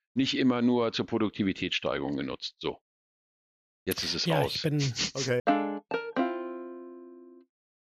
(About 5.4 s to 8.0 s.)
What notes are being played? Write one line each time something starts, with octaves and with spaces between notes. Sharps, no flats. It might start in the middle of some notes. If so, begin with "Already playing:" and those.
G#3 D4 A4 D#5 F5
A#4 A5
C4 E4 F4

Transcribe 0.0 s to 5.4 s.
nicht immer nur zur Produktivitätssteigerung genutzt. So. Jetzt ist es ja, raus. Ich bin, okay.